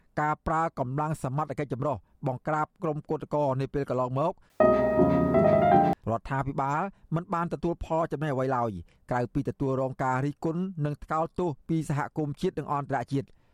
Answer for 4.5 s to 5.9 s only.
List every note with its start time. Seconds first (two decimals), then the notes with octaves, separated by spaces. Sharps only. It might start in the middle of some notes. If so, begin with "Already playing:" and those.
4.60 C2 B2 G#3 D#5
4.97 E2 C#3 F3 G#3
5.34 G#2 D#3 G3 E5
5.44 D#5
5.53 E5
5.62 F5
5.72 D3 F3 G#3 G5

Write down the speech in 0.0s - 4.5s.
ការប្រើកម្លាំងសមត្ថកិច្ចចម្រុះបង្ក្រាបក្រុមកោតក្រនាពេលកន្លងមក